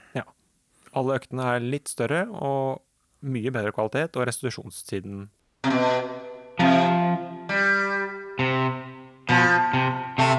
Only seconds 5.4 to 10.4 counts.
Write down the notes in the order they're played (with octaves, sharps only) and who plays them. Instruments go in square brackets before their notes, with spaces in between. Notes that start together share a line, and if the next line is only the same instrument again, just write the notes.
[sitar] C3
B2
[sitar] C3 [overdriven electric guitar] F3
[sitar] G3
[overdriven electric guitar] C3
[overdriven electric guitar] B2 [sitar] F3
[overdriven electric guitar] C3
[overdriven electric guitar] C3 [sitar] A3